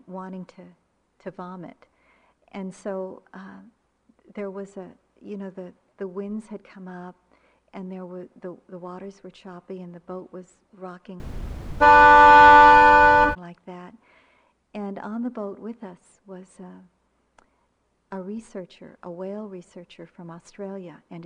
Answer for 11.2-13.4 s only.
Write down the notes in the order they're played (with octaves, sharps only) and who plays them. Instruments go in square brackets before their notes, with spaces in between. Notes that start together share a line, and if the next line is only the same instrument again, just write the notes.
[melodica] D4 B4 D5